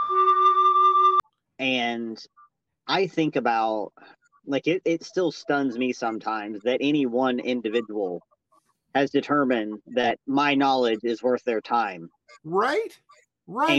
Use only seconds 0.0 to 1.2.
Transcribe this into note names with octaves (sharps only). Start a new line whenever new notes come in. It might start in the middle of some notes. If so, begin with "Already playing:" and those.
Already playing: D6
F#4
F#4
F#4
F#4
F#4